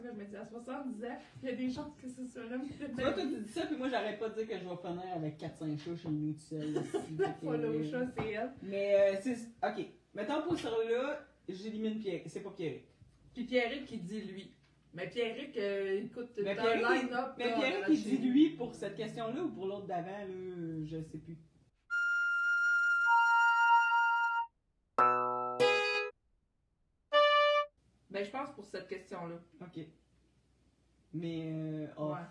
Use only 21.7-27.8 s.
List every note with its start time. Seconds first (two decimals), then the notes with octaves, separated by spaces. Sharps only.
21.91 F6
23.06 A#5
24.98 B2 E6
25.60 G#4 B4
27.13 D5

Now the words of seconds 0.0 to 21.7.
Mais je me dis, à 70 ans, il y a des chances que ce soit l'homme de tu ma vois, toi, vie. tu dis ça, puis moi, j'arrête pas de dire que je vais finir avec 4-5 chats chez nous tout seul. là, Follow chat, c'est elle. Mais, euh, c'est. Ok. Mettons pour celui-là, j'élimine Pierre. C'est pas Pierre. Puis Pierrick qui dit lui. Mais Pierrick, euh, écoute, Mais dans le Pierrick, line-up. Mais là, qui chez dit lui pour cette question-là ou pour l'autre d'avant, là, je sais plus.